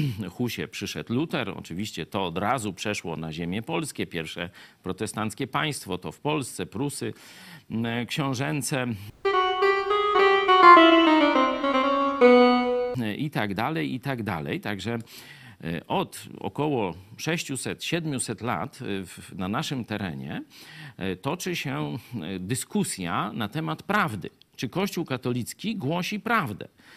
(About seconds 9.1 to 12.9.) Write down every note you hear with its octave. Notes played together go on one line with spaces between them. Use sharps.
G4
F#4
G4
G#4
F#4
G4
F#4
F4
E4
E4
D#4
D4
C4
C#4
C4
C#4
B3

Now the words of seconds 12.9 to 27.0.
i tak dalej, i tak dalej. Także e, od około 600-700 lat e, na naszym terenie e, toczy się dyskusja na temat prawdy. Czy Kościół katolicki głosi prawdę?